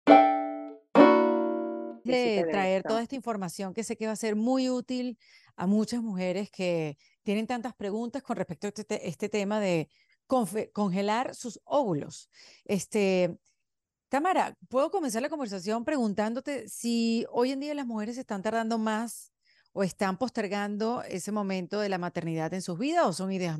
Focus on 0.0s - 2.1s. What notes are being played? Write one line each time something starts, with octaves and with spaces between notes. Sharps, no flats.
D4 A4 E5 G5
A#3 C#4 D4 E4 F#4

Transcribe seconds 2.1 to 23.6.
de traer toda esta información que sé que va a ser muy útil a muchas mujeres que tienen tantas preguntas con respecto a este, este tema de congelar sus óvulos. Este, Tamara, ¿puedo comenzar la conversación preguntándote si hoy en día las mujeres están tardando más o están postergando ese momento de la maternidad en sus vidas o son ideas